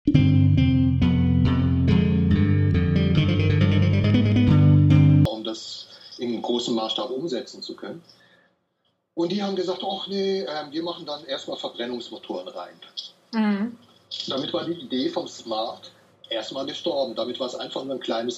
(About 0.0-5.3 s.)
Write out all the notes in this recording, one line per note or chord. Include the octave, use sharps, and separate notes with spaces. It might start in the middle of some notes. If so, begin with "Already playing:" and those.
D4
G2 D3 C4
F2 C3 C4
F2 C3 B3
F2 C3
F2 D3 G#3
G2 D3
F2 D3
G3
G2 D3 D#3
F3
D#3
D3
G2 D3 F3
D#3
F3
G3
G#2 G#3
B3
G#3
B3
G2 D3
G2 D3 C4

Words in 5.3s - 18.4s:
um das im großen Maßstab umsetzen zu können. Und die haben gesagt, ach nee, äh, wir machen dann erstmal Verbrennungsmotoren rein. Mhm. Damit war die Idee vom Smart erstmal gestorben. Damit war es einfach nur ein kleines